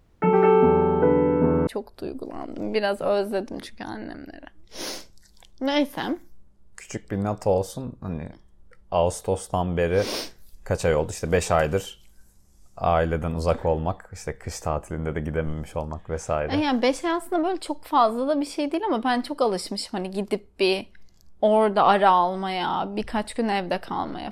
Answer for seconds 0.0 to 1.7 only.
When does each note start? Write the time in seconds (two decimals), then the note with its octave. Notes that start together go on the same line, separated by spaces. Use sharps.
0.22 F#3 A4
0.33 G4
0.43 A4
0.62 E2
1.01 D3 B4
1.41 E2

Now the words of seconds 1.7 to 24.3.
çok duygulandım. Biraz özledim çünkü annemleri. Neyse. Küçük bir not olsun. Hani Ağustos'tan beri kaç ay oldu? İşte 5 aydır aileden uzak olmak, işte kış tatilinde de gidememiş olmak vesaire. Yani 5 ay aslında böyle çok fazla da bir şey değil ama ben çok alışmışım hani gidip bir orada ara almaya, birkaç gün evde kalmaya